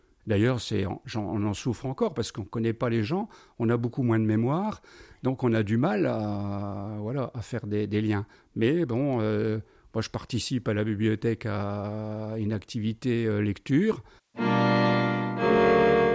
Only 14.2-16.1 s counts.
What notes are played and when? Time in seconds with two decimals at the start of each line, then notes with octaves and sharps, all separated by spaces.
14.38 B2 G3 A#3 D4 F4
15.37 D2 C#3 F#3 A#3